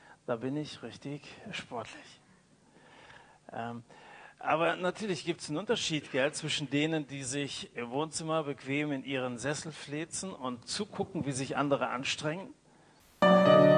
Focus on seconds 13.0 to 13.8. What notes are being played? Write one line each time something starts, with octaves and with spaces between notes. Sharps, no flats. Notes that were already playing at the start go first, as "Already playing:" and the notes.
F#3 D5
D3 D#5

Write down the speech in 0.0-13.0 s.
da bin ich richtig sportlich. Ähm, aber natürlich gibt es einen Unterschied gell, zwischen denen, die sich im Wohnzimmer bequem in ihren Sessel flezen und zugucken, wie sich andere anstrengen,